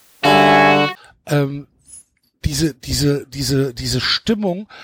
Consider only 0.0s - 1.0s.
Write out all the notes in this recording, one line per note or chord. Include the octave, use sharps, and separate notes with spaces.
G2 D3 G#3 C#4 D#4 F#4 E5 G#5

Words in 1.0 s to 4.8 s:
ähm, diese, diese, diese, diese Stimmung